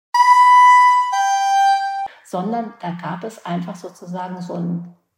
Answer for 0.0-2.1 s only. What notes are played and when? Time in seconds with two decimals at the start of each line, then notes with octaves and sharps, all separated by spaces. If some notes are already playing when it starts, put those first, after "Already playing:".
0.15 B5
1.13 G5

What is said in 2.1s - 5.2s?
sondern da gab es einfach sozusagen so ein,